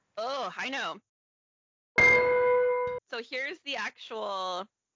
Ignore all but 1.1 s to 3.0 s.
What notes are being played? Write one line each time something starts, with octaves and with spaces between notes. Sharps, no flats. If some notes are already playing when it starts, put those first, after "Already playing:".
B4 C7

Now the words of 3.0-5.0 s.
So here's the actual